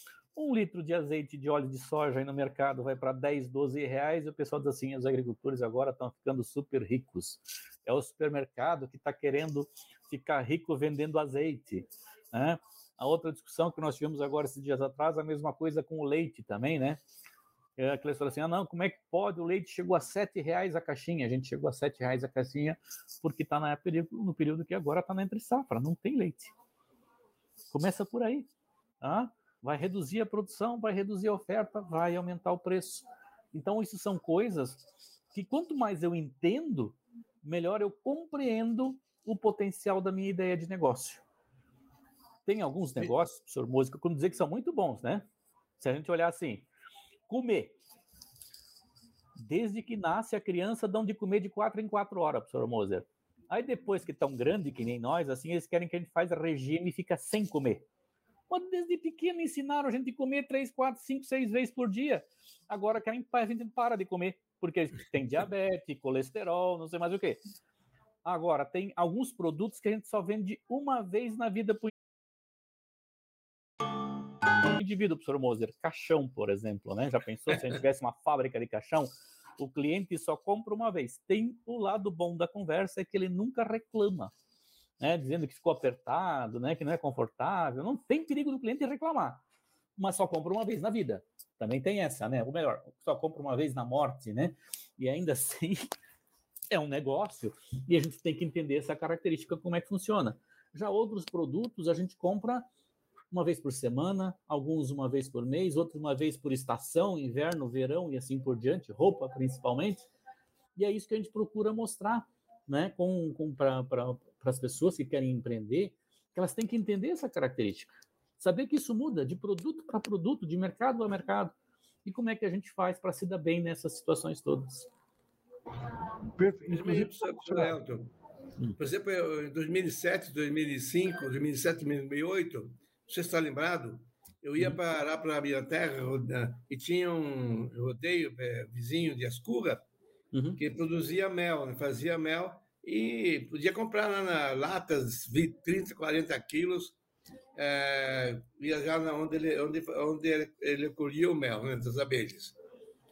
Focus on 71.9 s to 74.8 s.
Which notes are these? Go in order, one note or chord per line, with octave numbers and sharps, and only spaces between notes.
C#2 A4 D6
G#2 G#4 A5 D#6 F#6
D#2 G#3 D#4 D5 C6